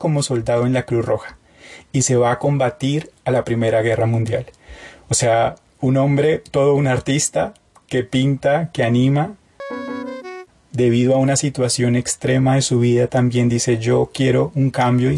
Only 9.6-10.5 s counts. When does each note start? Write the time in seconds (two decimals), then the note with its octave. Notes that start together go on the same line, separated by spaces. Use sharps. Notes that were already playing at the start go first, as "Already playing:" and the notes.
Already playing: C#5
9.70 B3 C#4
9.88 B3 C#4
10.05 C5
10.23 F#4